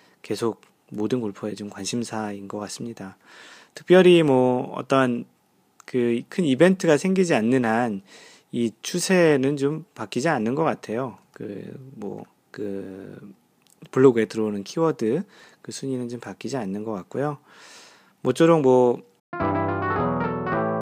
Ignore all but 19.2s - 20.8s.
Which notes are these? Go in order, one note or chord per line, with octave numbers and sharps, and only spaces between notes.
F4
G2 E3 E4
E4
F4
F#4
A4
E2 B2 F#3 G#4
A#4
A4
F#4
A2 E3 G4